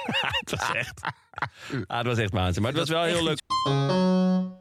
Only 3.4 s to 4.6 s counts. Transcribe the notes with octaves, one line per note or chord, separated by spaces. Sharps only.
C6
C#3
F#3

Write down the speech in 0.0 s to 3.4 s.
het was echt... Ah, het was echt waanzin. Maar het was wel heel leuk.